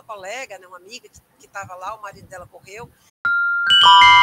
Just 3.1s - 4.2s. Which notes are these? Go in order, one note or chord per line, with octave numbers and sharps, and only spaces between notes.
F6
G6 F#7
B5 D6 G7
C7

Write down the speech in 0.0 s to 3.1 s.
colega, né, uma amiga que estava lá, o marido dela correu,